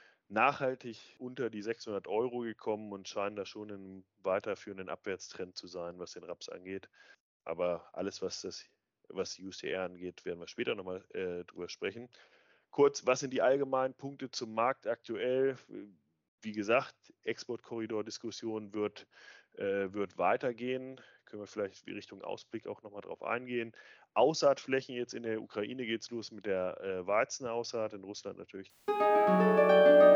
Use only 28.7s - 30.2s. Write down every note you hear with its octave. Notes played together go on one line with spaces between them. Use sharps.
G#4
D#4
E4
F#3
A4
D5
G5
D4
D#4